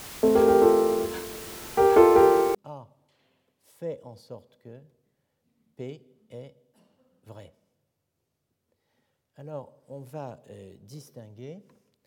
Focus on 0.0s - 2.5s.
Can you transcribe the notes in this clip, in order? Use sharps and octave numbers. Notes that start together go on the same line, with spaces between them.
A3 C4
G4 A#4
G4 A#4
F4 A4
G4 A#4
F4 A4
G4 A#4